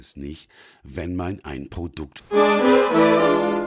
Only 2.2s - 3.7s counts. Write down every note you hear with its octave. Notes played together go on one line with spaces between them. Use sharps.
G#3 D4 G#4 D5
C4 G#4 B4 D5
E3 A3 E4 B4 D5
G#3 D4 F4